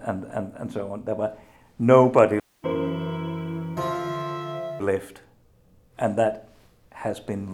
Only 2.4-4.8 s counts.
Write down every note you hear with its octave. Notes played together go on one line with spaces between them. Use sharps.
F#2 E3 E4 C5
D3 F3 F4 E5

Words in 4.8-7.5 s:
left. And that has been